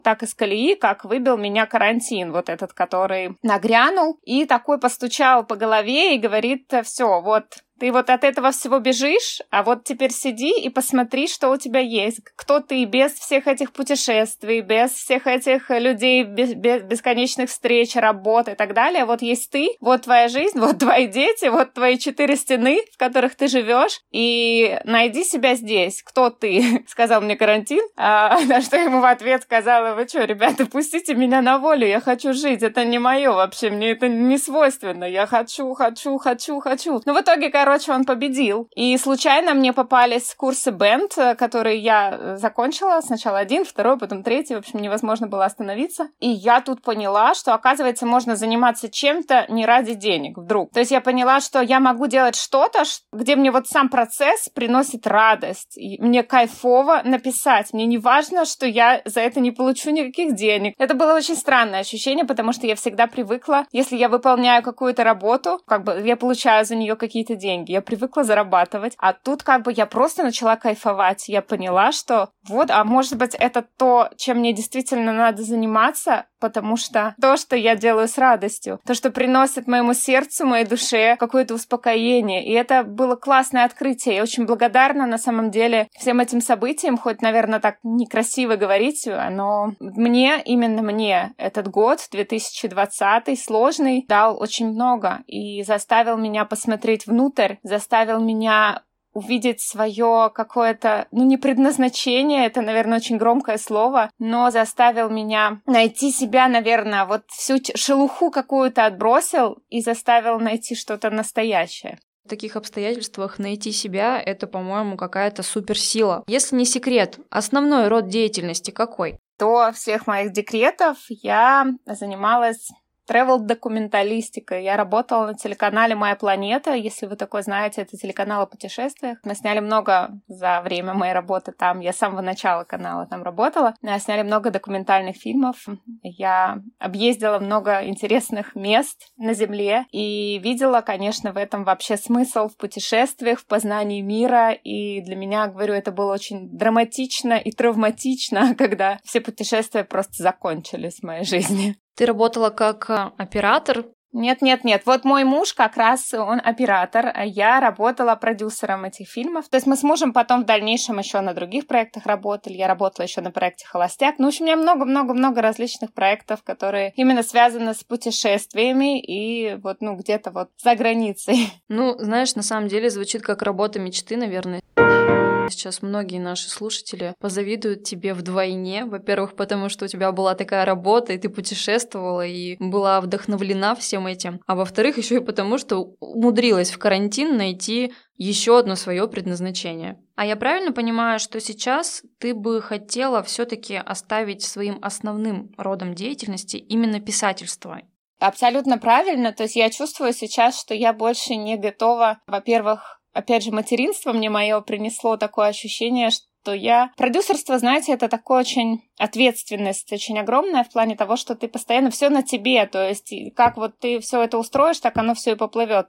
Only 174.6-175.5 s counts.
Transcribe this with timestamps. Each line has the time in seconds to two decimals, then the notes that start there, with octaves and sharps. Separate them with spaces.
174.77 A#2 G3 A#3 D#4 A#4
175.08 A#2 G3 A#3 D#4